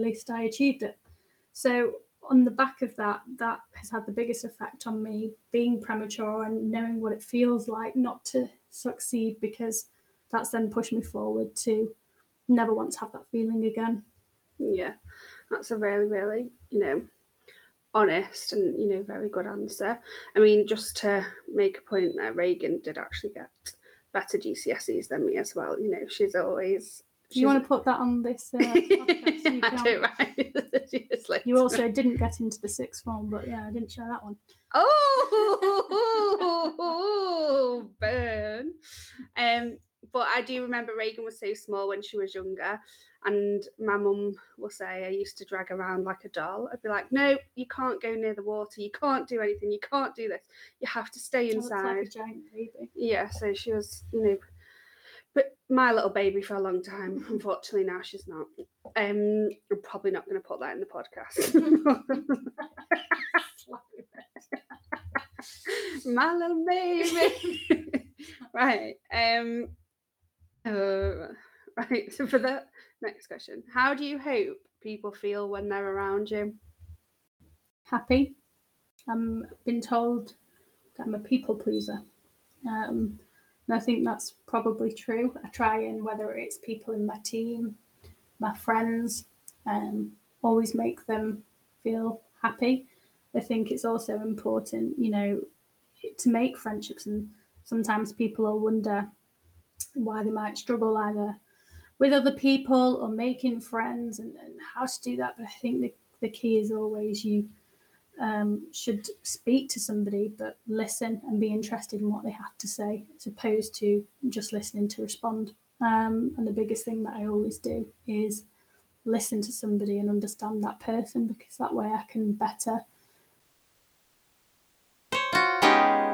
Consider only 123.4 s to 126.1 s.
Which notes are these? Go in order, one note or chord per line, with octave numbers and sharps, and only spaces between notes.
C5 C#5
F4 F#4
G#3 B3 C#4 D#4 G4 G#4